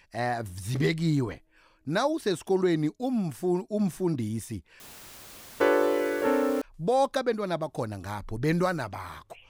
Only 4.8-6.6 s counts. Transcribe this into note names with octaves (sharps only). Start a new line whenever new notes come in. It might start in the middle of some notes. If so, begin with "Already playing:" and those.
D4 F4 G4 A4 B4 C#5
C4 D4 A4 A#4 C#5